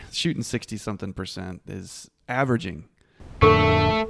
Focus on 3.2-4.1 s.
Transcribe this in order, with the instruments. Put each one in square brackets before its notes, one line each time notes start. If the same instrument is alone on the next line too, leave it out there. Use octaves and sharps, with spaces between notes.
[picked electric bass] F2 A2 D3 [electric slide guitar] A3 [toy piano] A4 A#4 C#6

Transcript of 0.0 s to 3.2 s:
Shooting sixty something percent is averaging.